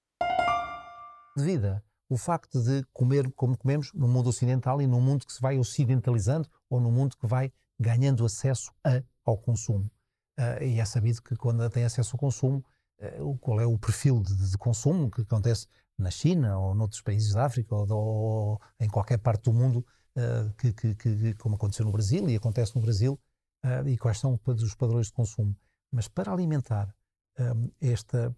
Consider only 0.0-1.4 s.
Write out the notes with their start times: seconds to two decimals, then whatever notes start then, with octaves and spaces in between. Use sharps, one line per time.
0.21 F5
0.30 F#5
0.39 F5
0.48 D6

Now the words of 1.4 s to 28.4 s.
de vida. O facto de comer como comemos no mundo ocidental e num mundo que se vai ocidentalizando ou num mundo que vai ganhando acesso a, ao consumo. Uh, e é sabido que quando tem acesso ao consumo, uh, qual é o perfil de, de, consumo que acontece na China ou noutros países da África ou, ou em qualquer parte do mundo, uh, que, que, que, como aconteceu no Brasil e acontece no Brasil, e quais são os padrões de consumo. Mas para alimentar um, esta